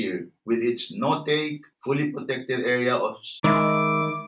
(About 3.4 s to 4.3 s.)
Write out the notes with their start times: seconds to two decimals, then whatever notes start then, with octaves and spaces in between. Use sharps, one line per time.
3.44 D#3 G#3 E5 B5 D6 E6